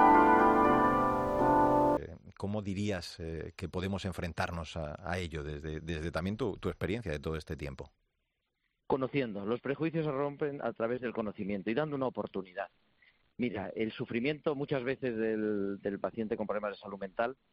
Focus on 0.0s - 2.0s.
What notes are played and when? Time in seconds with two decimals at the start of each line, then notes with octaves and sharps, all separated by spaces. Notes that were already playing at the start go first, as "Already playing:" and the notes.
Already playing: A2 G3 A3 B3 D4 G4
0.14 F4
0.39 G4
0.64 C3 F3 B3 D5
1.39 C3 F3 B3 D4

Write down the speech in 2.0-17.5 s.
cómo dirías que podemos enfrentarnos a, ello desde, desde también tu, experiencia de todo este tiempo. Conociendo, los prejuicios se rompen a través del conocimiento y dando una oportunidad. Mira, el sufrimiento muchas veces del, del paciente con problemas de salud mental